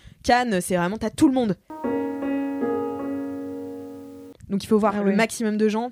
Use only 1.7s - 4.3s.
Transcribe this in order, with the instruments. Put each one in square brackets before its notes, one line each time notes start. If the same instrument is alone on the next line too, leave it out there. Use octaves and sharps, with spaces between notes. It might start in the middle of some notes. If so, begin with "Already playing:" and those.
Already playing: [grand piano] D#4
[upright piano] A#3 [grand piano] C#4
[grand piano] C#4
[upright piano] A#3 [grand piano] G#4
[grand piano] C#4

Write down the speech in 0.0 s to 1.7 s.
Cannes, c'est vraiment, t'as tout le monde.